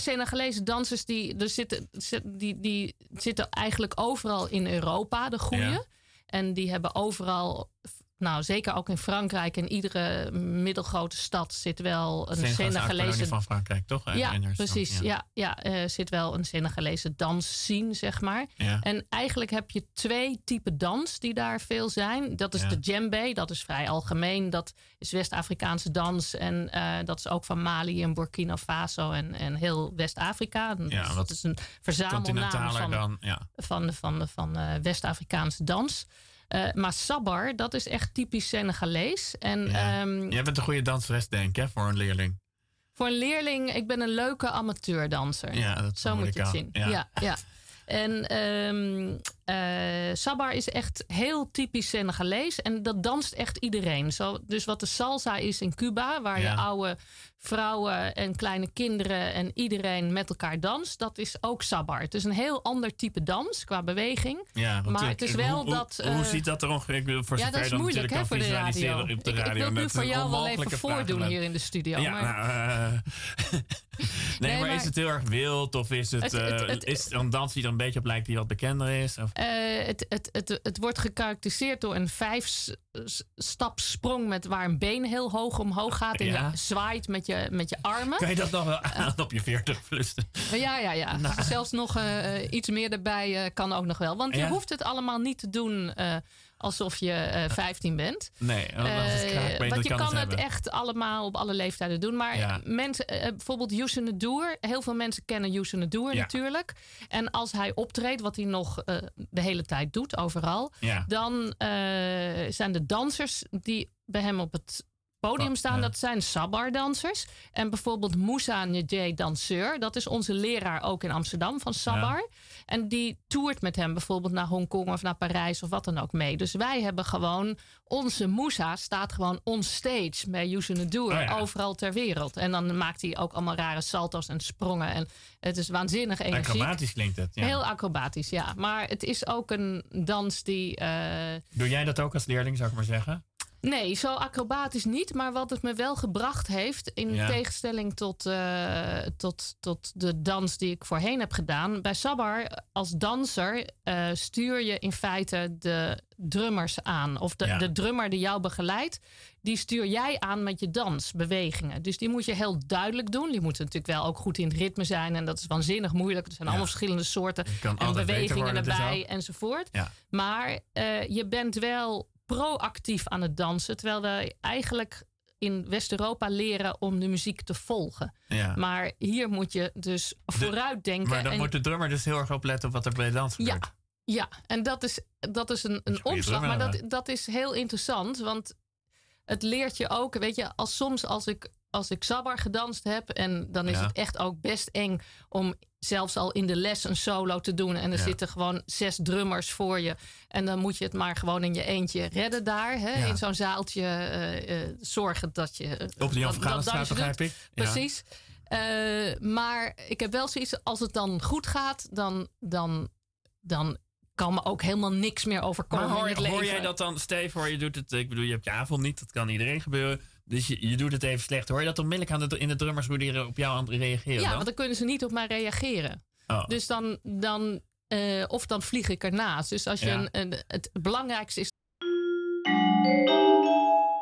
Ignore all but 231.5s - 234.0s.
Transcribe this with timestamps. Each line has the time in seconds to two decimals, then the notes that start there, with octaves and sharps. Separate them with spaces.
231.81 F4
232.45 F#3 G#3 D4 F#5
232.84 C5 C#5
233.07 D4 D#4 G4 E5 G#5 A#5
233.43 E5 G#5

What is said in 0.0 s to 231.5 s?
Senegalese dansers die, er zitten, die, die zitten eigenlijk overal in Europa, de goede. Ja. En die hebben overal, nou zeker ook in Frankrijk, in iedere middelgrote stad zit wel een Senegalese. van Frankrijk, toch? Ja, precies. Ja, ja, ja uh, zit wel een Senegalese dansscene, zeg maar. Ja. En eigenlijk heb je twee typen dans die daar veel zijn. Dat is Ja. de djembe, dat is vrij algemeen. Dat is West-Afrikaanse dans. En eh, dat is ook van Mali en Burkina Faso en, en heel West-Afrika. Ja, dat is een verzamelnaam van, ja. van, van, van eh, West-Afrikaanse dans. Eh, maar Sabbar, dat is echt typisch Senegalees. En Ja. ehm, Jij bent een goede danseres, denk ik, hè, voor een leerling. voor een leerling, ik ben een leuke amateurdanser. Ja, dat Zo moet je het zien. Ja. Ja, ja. En ehm Sabbar is echt heel typisch Senegalees. En dat danst echt iedereen. Zo, dus wat de salsa is in Cuba, waar Ja. je oude vrouwen en kleine kinderen en iedereen met elkaar danst, dat is ook Sabbar. Het is een heel ander type dans qua beweging. Ja, Maar het is wel hoe, dat, Hoe, eh, ziet dat er ongeveer? Voor ja, dat is moeilijk hè, voor de radio. visualiseren op de Ik, wil nu voor jou wel even voordoen hier in de studio. Ja, maar, nou, eh, nee, maar, maar- is het heel erg wild? Of is het, Het- het- het- is een dans die er een beetje op lijkt die wat bekender is? Of? Eh, het, het, het, het wordt gekarakteriseerd door een vijf-stap sprong met waar een been heel hoog omhoog gaat. En Ja. je zwaait met je, met je armen. Kan je dat nog wel aan op je 40 plus? Ja, ja, ja. Nou. Zelfs nog eh, iets meer erbij eh, kan ook nog wel. Want je hoeft het allemaal niet te doen alsof je eh 15 bent. Nee, ben want je kan, kan het echt allemaal op alle leeftijden doen. Maar Ja. mensen, eh, bijvoorbeeld Youssou N'Dour. Heel veel mensen kennen Youssou N'Dour Ja. natuurlijk. En als hij optreedt, wat hij nog de hele tijd doet, overal. Ja. Dan zijn de dansers die bij hem op het podium staan, ja. dat zijn Sabbar-dansers. En bijvoorbeeld Moussa Njej Danseur, dat is onze leraar ook in Amsterdam van Sabbar. En die toert met hem bijvoorbeeld naar Hongkong of naar Parijs of wat dan ook mee. Dus wij hebben gewoon, onze Moussa staat gewoon on stage bij Youssou N'Dour Oh ja. overal ter wereld. En dan maakt hij ook allemaal rare salto's en sprongen. En het is waanzinnig energiek. Acrobatisch klinkt het. Ja. Heel acrobatisch, ja. Maar het is ook een dans die. eh, Doe jij dat ook als leerling, zou ik maar zeggen? Nee, zo acrobatisch niet. Maar wat het me wel gebracht heeft, in Ja. tegenstelling tot, eh, tot, tot de dans die ik voorheen heb gedaan. Bij Sabbar als danser eh, stuur je in feite de drummers aan. Of de, Ja. de drummer die jou begeleidt, die stuur jij aan met je dansbewegingen. Dus die moet je heel duidelijk doen. Die moeten natuurlijk wel ook goed in het ritme zijn. En dat is waanzinnig moeilijk. Er zijn Ja. allemaal verschillende soorten en bewegingen erbij enzovoort. Maar eh, je bent wel proactief aan het dansen. Terwijl we eigenlijk in West-Europa leren om de muziek te volgen. Ja. Maar hier moet je dus vooruit denken. Maar dan en, moet de drummer dus heel erg opletten op wat er bij dans gebeurt. ja, ja, en dat is, dat is een, een omslag. Maar dat, dat is heel interessant. Want het leert je ook, weet je, als soms als ik, als ik Sabbar gedanst heb. En dan is Ja. het echt ook best eng om zelfs al in de les een solo te doen. En er Ja. zitten gewoon zes drummers voor je. En dan moet je het maar gewoon in je eentje redden daar. Hè? Ja. In zo'n zaaltje eh, eh, zorgen dat je... eh, Op de Jan doet. begrijp ik. Precies. Maar ik heb wel zoiets, als het dan goed gaat, dan, dan, dan kan me ook helemaal niks meer overkomen. Maar hoor, in het leven. hoor jij dat dan? Stel je voor, je doet het. Ik bedoel, je hebt je avond niet. Dat kan iedereen gebeuren. Dus je, je doet het even slecht. Hoor je dat onmiddellijk aan de, in de drummers hoe die op jou aan reageren? Ja, dan? want dan kunnen ze niet op mij reageren. Oh. Dus dan, dan uh, of dan vlieg ik ernaast. Dus als je Ja. een, een- het belangrijkste is